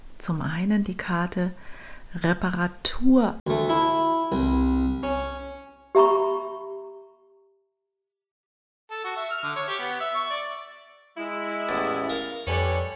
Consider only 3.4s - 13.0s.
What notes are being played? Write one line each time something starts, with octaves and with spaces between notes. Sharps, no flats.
D2 A3
E4
C2
C#4
G4 E5 A#5 B5 C#6
A4
F#4
E5
F6
D3
C#5
G4
B3
E5
C#6
D5
G#3 E4
A1 E2 D6 A6
A#4 F5 A#5
F2 D3 G3 B4 C#5 G#5 C#7